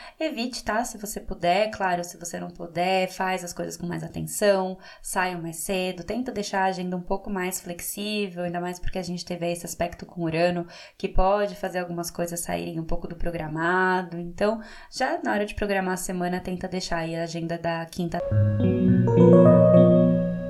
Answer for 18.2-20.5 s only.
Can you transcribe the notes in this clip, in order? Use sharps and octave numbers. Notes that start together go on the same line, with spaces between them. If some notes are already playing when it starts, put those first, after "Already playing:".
Already playing: C#5
G#2
F#3 B3
A#2
A#4
F3 B3 B4
C#5
A#2 D#5
F3 B3 C#5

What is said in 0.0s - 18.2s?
evite, tá? Se você puder, claro, se você não puder, faz as coisas com mais atenção, saiam mais cedo, tenta deixar a agenda um pouco mais flexível, ainda mais porque a gente teve esse aspecto com Urano que pode fazer algumas coisas saírem um pouco do programado. Então, já na hora de programar a semana, tenta deixar aí a agenda da quinta